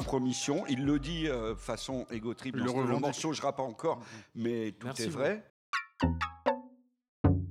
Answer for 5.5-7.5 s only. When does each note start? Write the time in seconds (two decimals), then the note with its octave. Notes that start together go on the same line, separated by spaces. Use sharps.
5.73 C#6 E6 F6 A6 A#6 D7
6.00 E2 C4 A5 A#5 F#6
6.21 G#5 A#5 C#6 D#6 E6 G#6
6.46 B3 C4 C#5 A5
7.24 C#2 F#2 D3 F3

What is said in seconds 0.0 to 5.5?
compromission. Il le dit euh, façon égo-trip Il dans le le morceau, je rappe encore, mais tout Merci, est vrai.